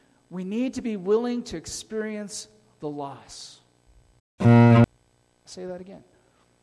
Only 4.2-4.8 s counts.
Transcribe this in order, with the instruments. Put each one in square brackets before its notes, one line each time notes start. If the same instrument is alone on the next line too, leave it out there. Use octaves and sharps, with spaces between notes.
[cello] A#2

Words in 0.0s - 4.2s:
we need to be willing to experience the loss.